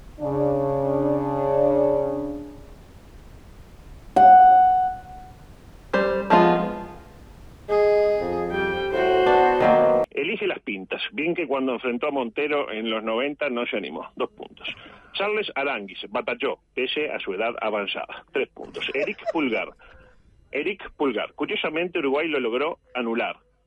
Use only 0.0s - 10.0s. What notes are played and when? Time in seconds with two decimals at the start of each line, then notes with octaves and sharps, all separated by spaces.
0.21 C#3 D4
4.16 F#5
5.93 G3 C5
6.30 F3 G#3 B3 F4
7.69 G#3 G#4
8.20 F2
8.51 G3 G5
8.92 A2 F#4 C5
9.26 B3 D4
9.60 D#3 F#3 A#3